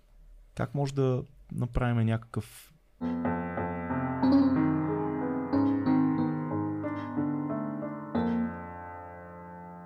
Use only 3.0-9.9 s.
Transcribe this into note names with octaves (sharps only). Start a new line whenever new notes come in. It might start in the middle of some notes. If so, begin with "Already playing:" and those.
Already playing: F2 B3
F2
F2
C3
F#2 C4
C#4
C4
D#3
G#3
B3
G#2 C#4
D#3 C4
D#3 B3
G#2
D4
D3
A3
D4
F2 A#3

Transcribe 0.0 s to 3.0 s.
как може да направим някакъв